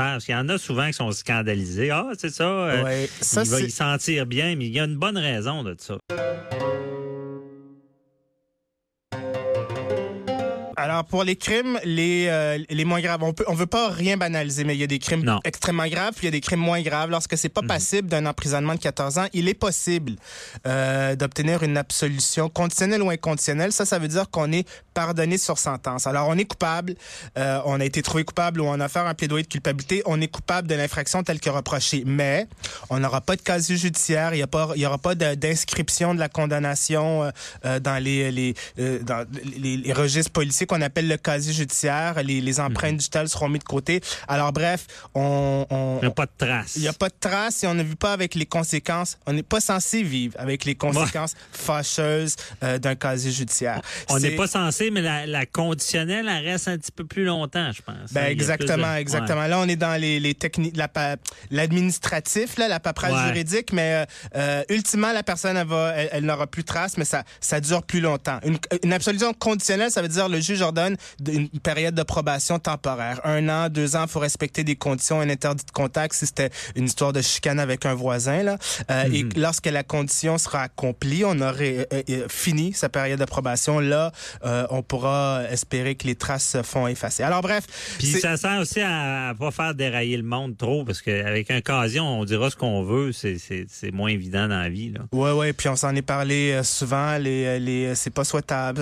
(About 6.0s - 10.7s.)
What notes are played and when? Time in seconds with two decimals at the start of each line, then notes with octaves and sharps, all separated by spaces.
6.10 F3
6.17 E3
6.51 C3
6.60 C#3
9.12 C3
9.34 C3
9.55 A#2
9.70 A#2
9.76 C3
9.90 G#3
9.97 G3
10.28 C4
10.39 A#3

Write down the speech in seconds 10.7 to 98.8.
Alors, pour les crimes, les, euh, les moins graves, on peut, on veut pas rien banaliser, mais il y a des crimes extrêmement graves, puis il y a des crimes moins graves. Lorsque c'est pas mhm. passible d'un emprisonnement de 14 ans, il est possible euh, d'obtenir une absolution conditionnelle ou inconditionnelle. Ça, ça veut dire qu'on est pardonné sur sentence. Alors, on est coupable, euh, on a été trouvé coupable ou on a fait un plaidoyer de culpabilité, on est coupable de l'infraction telle que reprochée. Mais on n'aura pas de casier judiciaire, il y, a pas, il y aura pas d'inscription de la condamnation euh, euh, dans les les, euh, dans les, les, registres policiers qu'on appelle le casier judiciaire. Les, les empreintes mhm. digitales seront mises de côté. Alors bref, on, on il n'y a pas de traces. Il n'y a pas de traces et on ne vit pas avec les conséquences. On n'est pas censé vivre avec les conséquences fâcheuses d'un casier judiciaire. On n'est pas censé, mais la, la, conditionnelle, elle reste un petit peu plus longtemps, je pense. Ben exactement, exactement. Là, on est dans les, les techniques, l'administratif, là, la paperasse juridique, mais euh, ultimement, la personne elle va, elle, n'aura plus trace, mais ça, ça dure plus longtemps. Une, une absolution conditionnelle, ça veut dire le juge ordonne une période de probation temporaire, un an, deux ans, il faut respecter des conditions, un interdit de contact si c'était une histoire de chicane avec un voisin là. Euh, Et mhm. lorsque la condition sera accomplie, on aurait euh, euh, fini sa période de probation. Là, on pourra espérer que les traces se font effacer. Alors bref. Puis ça sert aussi à, à, pas faire dérailler le monde trop, parce qu'avec un casier, on dira ce qu'on veut, c'est moins évident dans la vie. Là. Ouais, ouais. Puis on s'en est parlé euh, souvent. Les, euh, les, euh, c'est pas souhaitable.